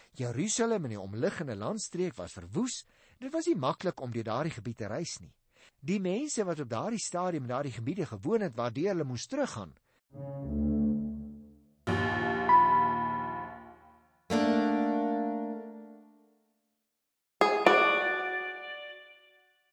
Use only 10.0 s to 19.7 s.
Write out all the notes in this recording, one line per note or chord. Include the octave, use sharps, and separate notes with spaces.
C#3
D2
A#1 D#2
B5
A3 A#3 D4 F#5
G#4
F#4 D5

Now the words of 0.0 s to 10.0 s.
Jerusalem en die omliggende landstreek was verwoes. Dit was nie maklik om deur daardie gebied te reis nie. Die mense wat op daardie stadium in daardie gebiede gewoon het waar hulle moes teruggaan,